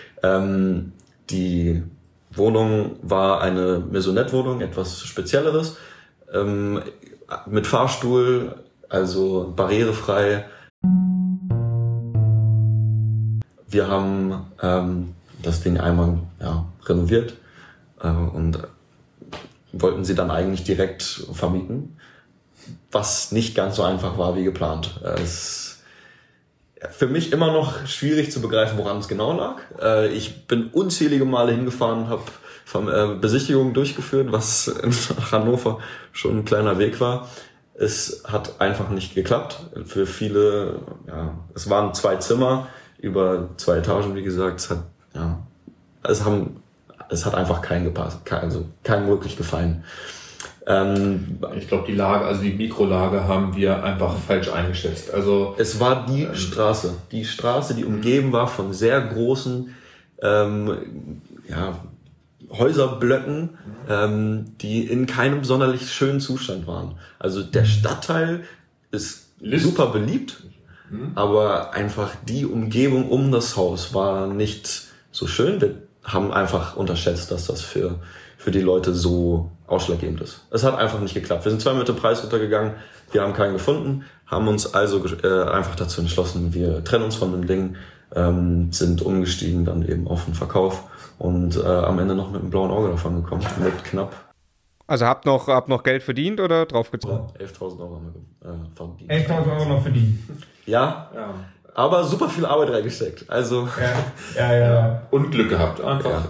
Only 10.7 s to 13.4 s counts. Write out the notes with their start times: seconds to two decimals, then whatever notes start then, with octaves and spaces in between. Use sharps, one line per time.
10.84 F#3
11.50 A#2
12.15 A2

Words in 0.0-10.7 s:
Ähm, die Wohnung war eine Maisonette-Wohnung, etwas Spezielleres ähm, mit Fahrstuhl, also barrierefrei.